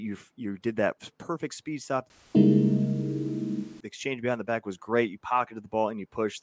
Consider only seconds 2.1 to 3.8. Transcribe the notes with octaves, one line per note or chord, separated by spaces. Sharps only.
C#3 G3 G#3 A#3 D#4 E4